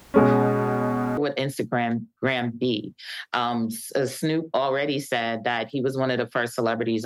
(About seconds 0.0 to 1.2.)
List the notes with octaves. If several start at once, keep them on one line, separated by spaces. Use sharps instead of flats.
B2 G#3 C#4